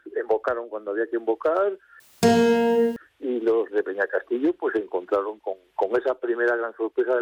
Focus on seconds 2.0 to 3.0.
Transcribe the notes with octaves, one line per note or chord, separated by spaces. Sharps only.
A#3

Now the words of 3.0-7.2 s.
y los de Peña Castillo pues se encontraron con, con esa primera gran sorpresa de